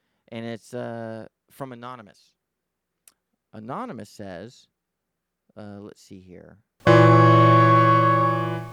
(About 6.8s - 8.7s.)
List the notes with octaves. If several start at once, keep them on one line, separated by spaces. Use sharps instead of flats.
A#2 E3 C#5